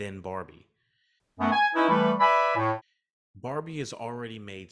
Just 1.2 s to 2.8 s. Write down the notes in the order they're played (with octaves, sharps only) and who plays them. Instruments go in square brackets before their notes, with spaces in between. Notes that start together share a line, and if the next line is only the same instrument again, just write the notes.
[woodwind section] F#2 A3 B3
G#5
C#4 D#4 E4 B4
E3 G3 A3 B4
B4 D5 E5 G#5 B5
A2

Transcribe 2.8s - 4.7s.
Barbie has already made